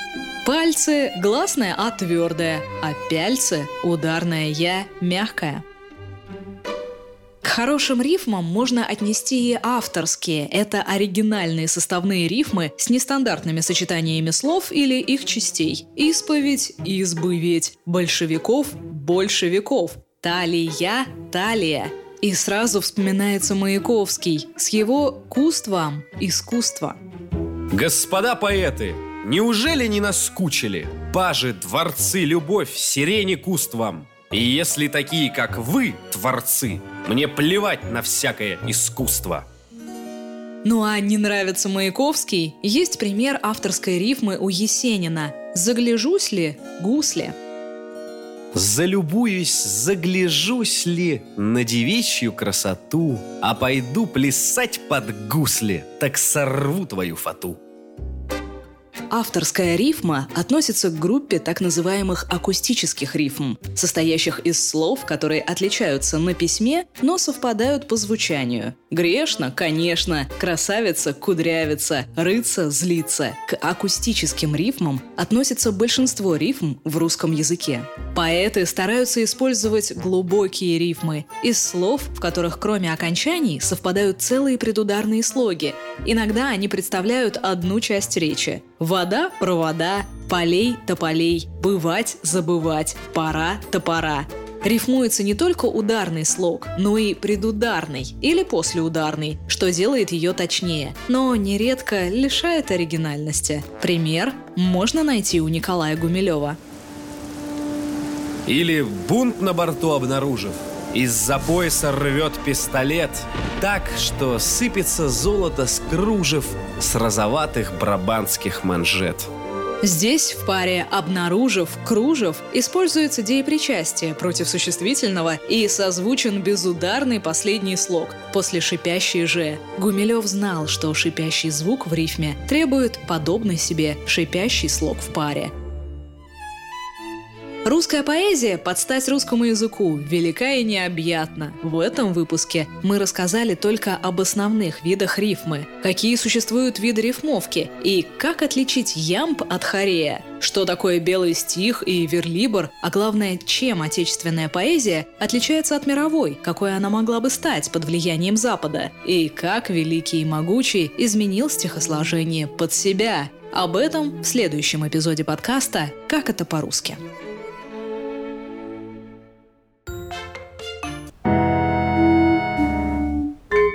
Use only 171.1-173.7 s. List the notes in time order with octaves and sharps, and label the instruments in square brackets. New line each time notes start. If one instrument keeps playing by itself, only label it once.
[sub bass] F2 [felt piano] G#2 C3 E3 [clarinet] F#5
[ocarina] E4
[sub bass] D2 [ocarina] D4
[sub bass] A#1 [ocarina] G#4 [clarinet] C6 [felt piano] A6 C#7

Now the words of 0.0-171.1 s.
Пальцы– гласная А твердая, а пяльцы– ударная Я мягкая. К хорошим рифмам можно отнести и авторские. Это оригинальные составные рифмы с нестандартными сочетаниями слов или их частей. Исповедь, избыветь, большевиков, большевиков, талия, талия. И сразу вспоминается Маяковский с его «Куст вам, искусство». Господа поэты, неужели не наскучили? Пажи, дворцы, любовь, сирени куст вам. И если такие, как вы, творцы, мне плевать на всякое искусство. Ну а не нравится Маяковский? Есть пример авторской рифмы у Есенина. «Загляжусь ли, гусли?» Залюбуюсь, загляжусь ли на девичью красоту, А пойду плясать под гусли, так сорву твою фату. Авторская рифма относится к группе так называемых акустических рифм, состоящих из слов, которые отличаются на письме, но совпадают по звучанию. Грешно, конечно, красавица, кудрявица, рыться, злиться. К акустическим рифмам относится большинство рифм в русском языке. Поэты стараются использовать глубокие рифмы из слов, в которых кроме окончаний совпадают целые предударные слоги. Иногда они представляют одну часть речи. Вода– провода, полей– тополей, бывать– забывать, пора– топора. Рифмуется не только ударный слог, но и предударный или послеударный, что делает ее точнее, но нередко лишает оригинальности. Пример можно найти у Николая Гумилева. Или бунт на борту обнаружив, из-за пояса рвет пистолет Так, что сыпется золото с кружев С розоватых брабанских манжет Здесь в паре «обнаружив», «кружев» используется деепричастие против существительного и созвучен безударный последний слог после шипящей «же». Гумилев знал, что шипящий звук в рифме требует подобный себе шипящий слог в паре– Русская поэзия под стать русскому языку велика и необъятна. В этом выпуске мы рассказали только об основных видах рифмы, какие существуют виды рифмовки и как отличить ямб от хорея, что такое белый стих и верлибр, а главное, чем отечественная поэзия отличается от мировой, какой она могла бы стать под влиянием Запада, и как великий и могучий изменил стихосложение под себя. Об этом в следующем эпизоде подкаста «Как это по-русски».